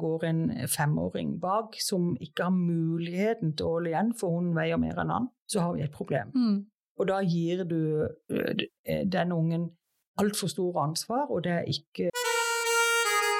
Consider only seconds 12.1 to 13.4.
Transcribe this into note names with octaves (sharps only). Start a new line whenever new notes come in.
B4
A#4
A#4
G#4
G#4